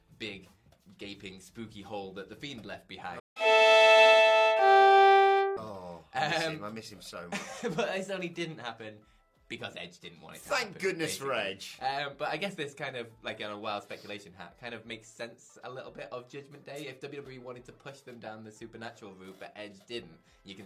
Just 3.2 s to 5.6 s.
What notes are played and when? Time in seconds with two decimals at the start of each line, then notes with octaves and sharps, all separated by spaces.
3.40 A4 E5
4.59 G4